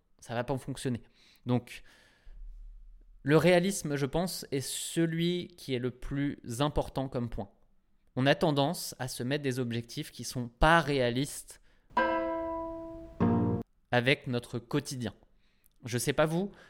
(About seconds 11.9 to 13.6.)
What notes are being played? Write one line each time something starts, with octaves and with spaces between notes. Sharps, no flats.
E4 C5 B5
A#1 G2 A#3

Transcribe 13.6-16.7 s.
avec notre quotidien. Je sais pas vous,